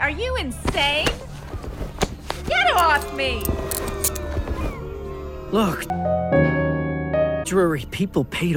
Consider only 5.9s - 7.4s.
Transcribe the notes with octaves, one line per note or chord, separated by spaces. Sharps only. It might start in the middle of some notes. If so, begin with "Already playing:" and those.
Already playing: F2 F3 F#5
D#5
D#2 D#3 F#3 C#4 C#5
D#5